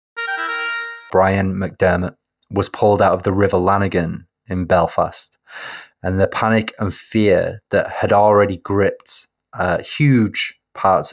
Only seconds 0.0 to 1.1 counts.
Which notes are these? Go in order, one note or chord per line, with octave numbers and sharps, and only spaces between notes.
A#4
G5
E4
A#4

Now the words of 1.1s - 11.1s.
Brian McDermott was pulled out of the River Lagan in Belfast and the panic and fear that had already gripped uh, huge parts